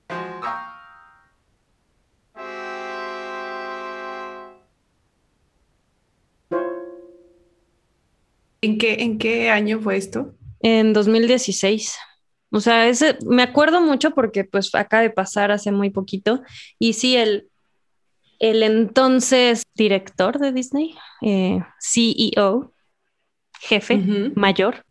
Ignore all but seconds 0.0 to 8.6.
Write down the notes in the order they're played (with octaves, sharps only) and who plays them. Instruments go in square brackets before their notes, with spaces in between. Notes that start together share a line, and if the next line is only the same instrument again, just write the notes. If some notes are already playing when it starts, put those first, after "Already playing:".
[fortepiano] F3 G#3 F#4 D#5
F5 G5 A#5 C#6 D#6 E6
[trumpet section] G#3 C4 F#4 G4 E5
[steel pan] E4 F4 C5 C#5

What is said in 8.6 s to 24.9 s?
en qué, en qué año fue esto? En 2016. O sea, ese, me acuerdo mucho porque pues acaba de pasar hace muy poquito. Y sí, el, el entonces director de Disney, eh, CEO, jefe mayor,